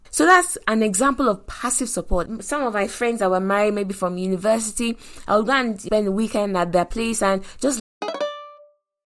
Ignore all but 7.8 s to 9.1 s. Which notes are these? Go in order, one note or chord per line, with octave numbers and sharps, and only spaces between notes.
G#4
E5
C#5
D5